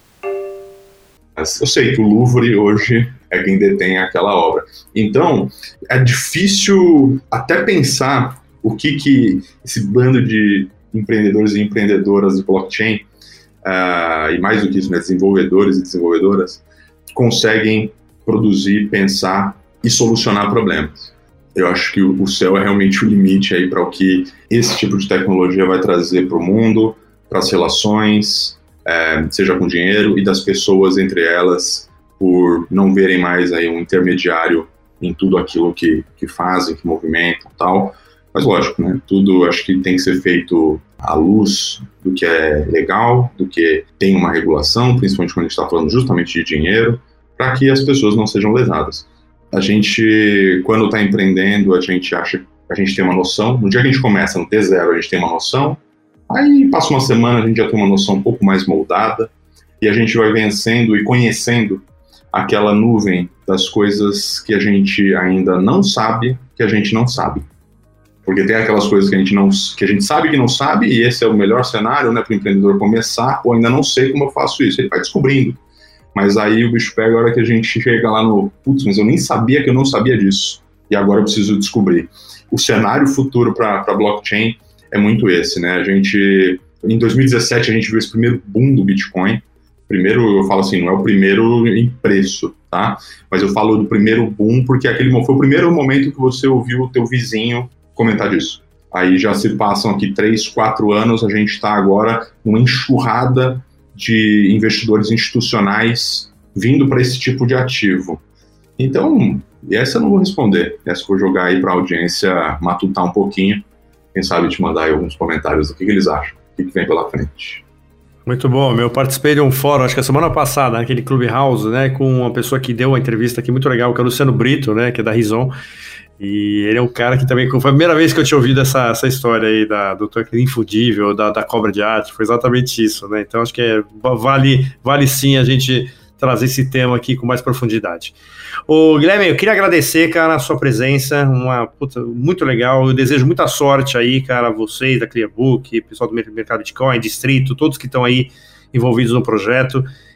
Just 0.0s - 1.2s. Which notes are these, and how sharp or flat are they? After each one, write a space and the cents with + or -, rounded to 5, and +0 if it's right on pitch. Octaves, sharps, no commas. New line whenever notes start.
G4 +0 D5 +0 F5 +0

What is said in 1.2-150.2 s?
Eu sei que o Louvre hoje é quem detém aquela obra. Então, é difícil até pensar o que, que esse bando de empreendedores e empreendedoras de blockchain, uh, e mais do que isso, né, desenvolvedores e desenvolvedoras, conseguem produzir, pensar e solucionar problemas. Eu acho que o céu é realmente o limite aí para o que esse tipo de tecnologia vai trazer para o mundo, para as relações, é, seja com dinheiro e das pessoas entre elas, por não verem mais aí um intermediário em tudo aquilo que, que fazem, que movimentam tal. Mas lógico, né? Tudo acho que tem que ser feito à luz do que é legal, do que tem uma regulação, principalmente quando a gente está falando justamente de dinheiro, para que as pessoas não sejam lesadas. A gente, quando está empreendendo, a gente acha, a gente tem uma noção. No dia que a gente começa no T0, a gente tem uma noção. Aí passa uma semana, a gente já tem uma noção um pouco mais moldada e a gente vai vencendo e conhecendo aquela nuvem das coisas que a gente ainda não sabe que a gente não sabe. Porque tem aquelas coisas que a gente não que a gente sabe que não sabe e esse é o melhor cenário, né, para o empreendedor começar, ou ainda não sei como eu faço isso, ele vai descobrindo. Mas aí o bicho pega a hora que a gente chega lá no, putz, mas eu nem sabia que eu não sabia disso. E agora eu preciso descobrir. O cenário futuro para blockchain é muito esse, né? A gente em 2017 a gente viu esse primeiro boom do Bitcoin, primeiro, eu falo assim, não é o primeiro em preço, tá? Mas eu falo do primeiro boom porque aquele foi o primeiro momento que você ouviu o teu vizinho comentar disso. Aí já se passam aqui três, quatro anos, a gente está agora numa enxurrada de investidores institucionais vindo para esse tipo de ativo. Então, essa eu não vou responder. Essa eu vou jogar aí para a audiência matutar um pouquinho. Quem sabe te mandar aí alguns comentários do que, que eles acham. o que vem pela frente. Muito bom, eu participei de um fórum, acho que a semana passada, naquele Clubhouse, né, com uma pessoa que deu uma entrevista aqui muito legal, que é o Luciano Brito, né, que é da Rison, e ele é um cara que também, foi a primeira vez que eu tinha ouvido essa, essa história aí da, do token infudível, da, da cobra de arte, foi exatamente isso, né, então acho que é, vale, vale sim a gente trazer esse tema aqui com mais profundidade. Ô, Guilherme, eu queria agradecer, cara, a sua presença, uma puta, muito legal. Eu desejo muita sorte aí, cara, vocês da Clearbook, pessoal do mercado Bitcoin, Distrito, todos que estão aí envolvidos no projeto.